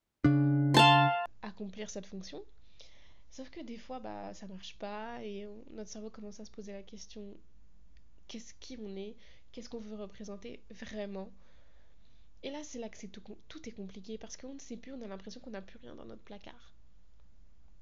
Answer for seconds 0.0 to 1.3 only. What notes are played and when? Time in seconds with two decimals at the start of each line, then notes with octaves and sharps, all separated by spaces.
0.24 C#3 D4
0.74 F5 A5 C6